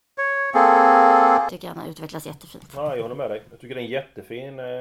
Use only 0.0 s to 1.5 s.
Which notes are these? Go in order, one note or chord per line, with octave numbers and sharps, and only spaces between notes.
C#5
A#3 C4 G#4 A4